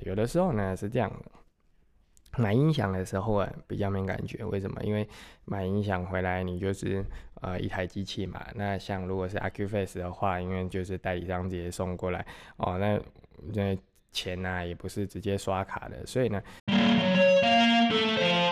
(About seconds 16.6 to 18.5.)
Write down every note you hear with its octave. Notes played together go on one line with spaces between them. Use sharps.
G3 A#3
F#3
C#5
A#3 F5
A3 A4
F3 C5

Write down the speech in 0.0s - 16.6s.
有的时候呢是这样。买音响的时候啊，比较没感觉，为什么？因为买音响回来，你就是呃一台机器嘛。那像如果是 AcuFace 的话，因为就是代理商直接送过来 哦，那那钱呢也不是直接刷卡的，所以呢，